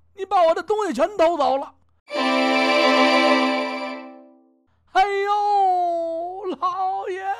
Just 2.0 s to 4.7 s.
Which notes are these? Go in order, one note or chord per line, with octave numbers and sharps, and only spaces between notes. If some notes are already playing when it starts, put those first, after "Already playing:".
C4 E4 A4 D5 D7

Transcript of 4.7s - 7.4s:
哎呦，老爷